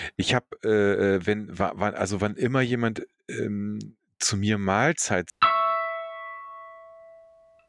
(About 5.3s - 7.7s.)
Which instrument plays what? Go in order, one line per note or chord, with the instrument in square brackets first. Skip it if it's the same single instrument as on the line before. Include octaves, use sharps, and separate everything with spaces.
[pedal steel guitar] E5 C#6 E6